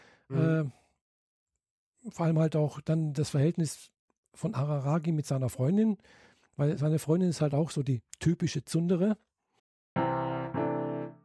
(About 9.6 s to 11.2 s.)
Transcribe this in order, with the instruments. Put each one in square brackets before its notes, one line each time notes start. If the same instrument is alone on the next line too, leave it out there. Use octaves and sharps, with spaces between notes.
[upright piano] C2 C3 E3 C4
C3 E3 A3 D4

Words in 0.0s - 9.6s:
Mhm. Äh, vor allem halt auch dann das Verhältnis von Araragi mit seiner Freundin, weil seine Freundin ist halt auch so die typische Zundere,